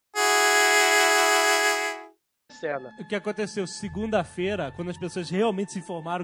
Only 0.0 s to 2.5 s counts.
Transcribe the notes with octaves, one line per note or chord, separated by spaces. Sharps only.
E4 F#4 G#4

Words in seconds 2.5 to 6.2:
cena. O que aconteceu? Segunda-feira, quando as pessoas realmente se informaram